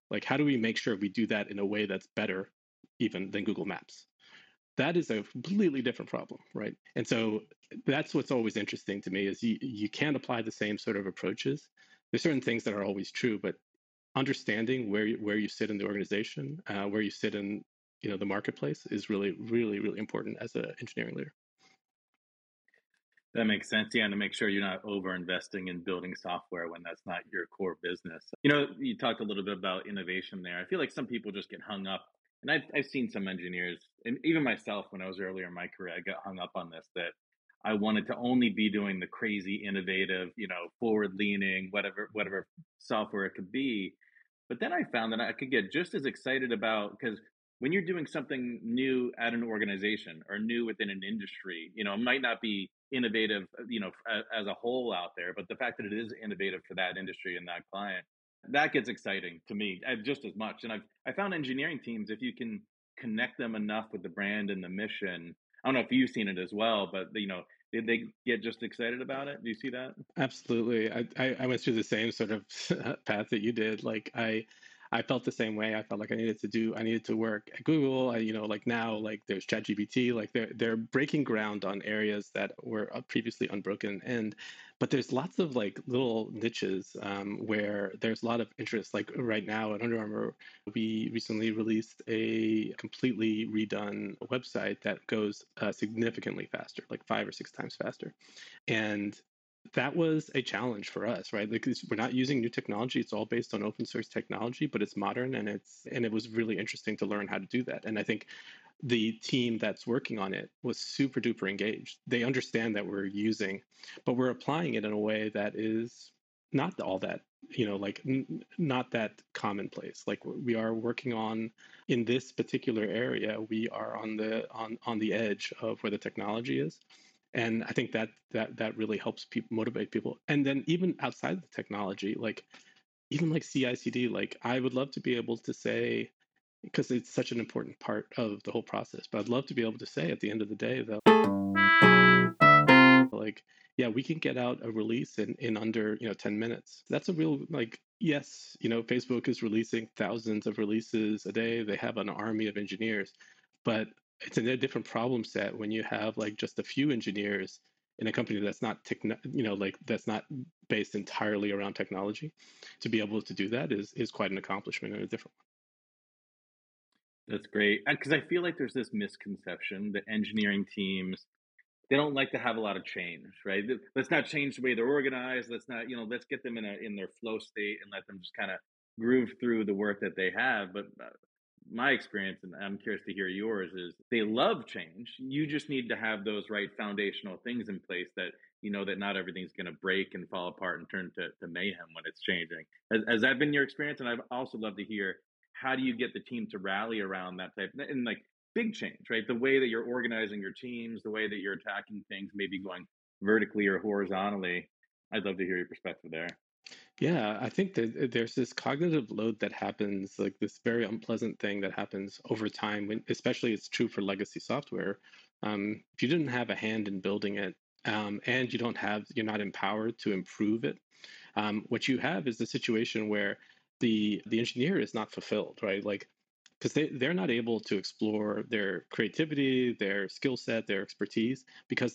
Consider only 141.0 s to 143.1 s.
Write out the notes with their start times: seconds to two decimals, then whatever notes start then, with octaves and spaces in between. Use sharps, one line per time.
141.07 A3 G#4 A4
141.24 G2
141.56 E4
141.82 B1 F#3 G#4
142.41 D2 E5
142.68 C3 C4 F4 A#4